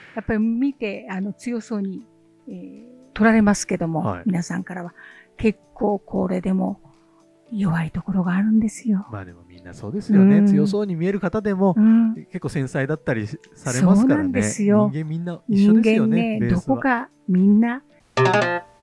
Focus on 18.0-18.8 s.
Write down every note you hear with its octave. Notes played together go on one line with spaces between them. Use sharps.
C3
F#3
G#3
F3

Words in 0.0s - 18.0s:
やっぱり見て、あの、強そうに、えー取られますけども、はい皆さんからは、結構これでも弱いところがあるんですよ。まあでもみんなそうですよね。うん強そうに見える方でもう、ん。結構繊細だったりされますからそうなんね。ですよ人間みんな一緒人ですよね。間ね、どこかみんな